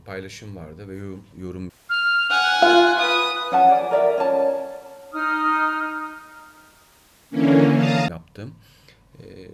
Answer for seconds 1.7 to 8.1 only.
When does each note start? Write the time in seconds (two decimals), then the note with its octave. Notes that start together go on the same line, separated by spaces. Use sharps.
1.90 F6
2.30 F#5 G#5 F#6
2.62 F4 F5
2.99 B4 D#6
3.52 C#4 F#5 A5
3.69 G#4 D5
3.91 A#4 D5 E5
4.18 C#4 A5
5.13 D#4 D#6 F6
7.30 D3 E3 A#3 C#4
7.74 F5 A5 A#5 D#6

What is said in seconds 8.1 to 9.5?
yaptım. E,